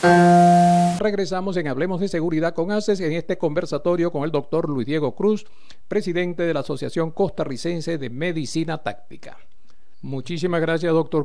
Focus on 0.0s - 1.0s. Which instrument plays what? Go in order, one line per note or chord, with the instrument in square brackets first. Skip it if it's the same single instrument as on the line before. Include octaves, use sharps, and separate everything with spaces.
[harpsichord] F3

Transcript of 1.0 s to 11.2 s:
regresamos en Hablemos de Seguridad con ACES en este conversatorio con el doctor Luis Diego Cruz, presidente de la Asociación Costarricense de Medicina Táctica. Muchísimas gracias, doctor